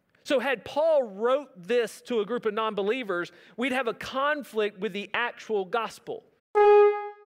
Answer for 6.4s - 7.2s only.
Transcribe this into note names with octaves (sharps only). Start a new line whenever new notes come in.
G#4